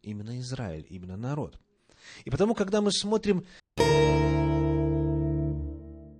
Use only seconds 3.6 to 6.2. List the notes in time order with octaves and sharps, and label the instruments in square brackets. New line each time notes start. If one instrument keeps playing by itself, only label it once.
[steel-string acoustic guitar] D2 E4 A#4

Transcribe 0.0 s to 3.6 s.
Именно Израиль, именно народ. И потому, когда мы смотрим